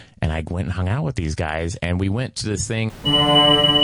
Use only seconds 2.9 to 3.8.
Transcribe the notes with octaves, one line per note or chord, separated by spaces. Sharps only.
D3 F#7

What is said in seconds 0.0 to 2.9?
and I went and hung out with these guys, and we went to this thing.